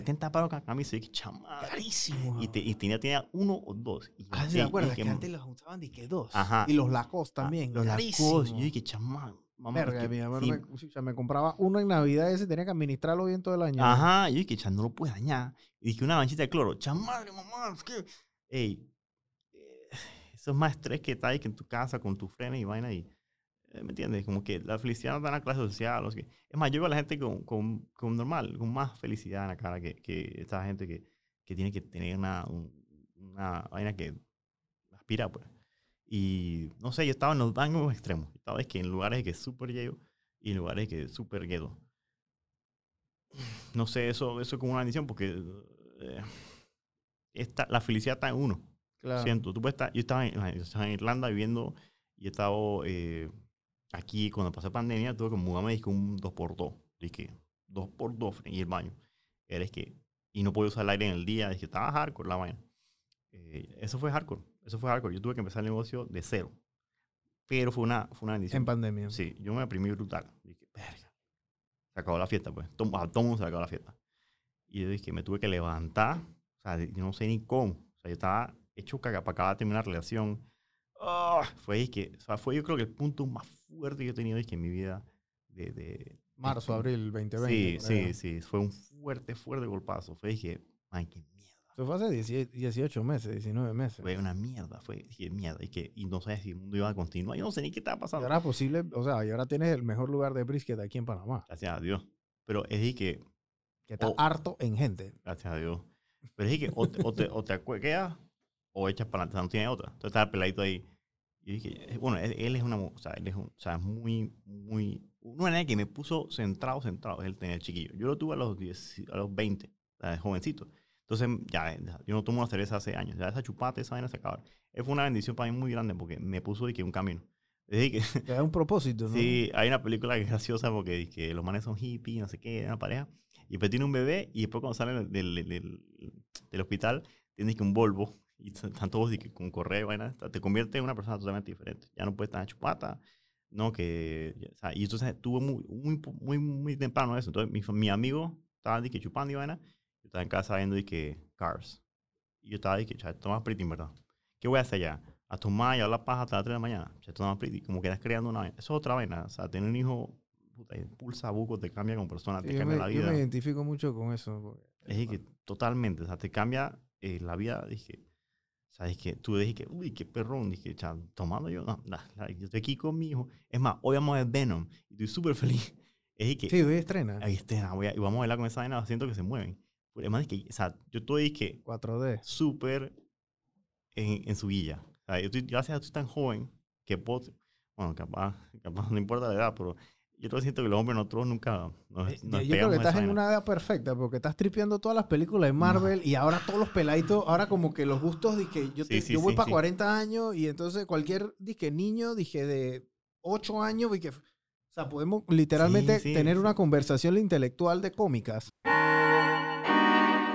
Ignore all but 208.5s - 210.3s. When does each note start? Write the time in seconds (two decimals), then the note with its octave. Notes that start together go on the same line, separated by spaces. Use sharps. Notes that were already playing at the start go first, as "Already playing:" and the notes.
208.66 D#3 C#4 A#4 A5 C6 F#6
209.64 G#3 B3 D4 D#4 F#4 G4